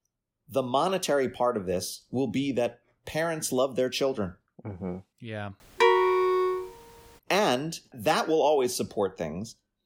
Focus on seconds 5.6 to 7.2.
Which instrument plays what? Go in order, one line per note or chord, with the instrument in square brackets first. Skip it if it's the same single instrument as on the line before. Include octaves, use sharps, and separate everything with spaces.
[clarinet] F#4 [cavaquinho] A#4 B5